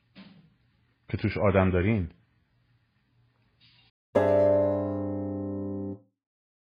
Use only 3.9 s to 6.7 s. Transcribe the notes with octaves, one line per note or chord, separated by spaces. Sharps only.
G2 G3 C4 D4 G#4 E5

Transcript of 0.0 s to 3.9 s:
که توش آدم دارین.